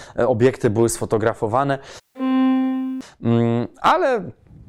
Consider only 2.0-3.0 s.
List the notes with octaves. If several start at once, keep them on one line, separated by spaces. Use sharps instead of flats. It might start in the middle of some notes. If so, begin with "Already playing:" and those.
C4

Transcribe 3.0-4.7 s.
mm, ale